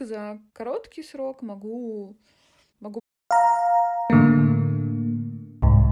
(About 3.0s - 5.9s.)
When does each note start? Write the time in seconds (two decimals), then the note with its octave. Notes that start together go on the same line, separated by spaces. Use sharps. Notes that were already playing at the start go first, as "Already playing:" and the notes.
3.31 F5 A#5
4.10 A2 D3 A3 A#3
5.62 C2 G#2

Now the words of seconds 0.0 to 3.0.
за короткий срок, могу, могу